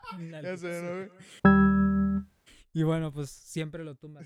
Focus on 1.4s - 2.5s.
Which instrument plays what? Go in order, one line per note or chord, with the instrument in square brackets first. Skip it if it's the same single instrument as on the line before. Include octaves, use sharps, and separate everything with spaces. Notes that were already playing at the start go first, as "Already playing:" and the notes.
[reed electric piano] D#2 G3 E6 G#6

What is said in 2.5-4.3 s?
Y bueno, pues siempre lo tumban.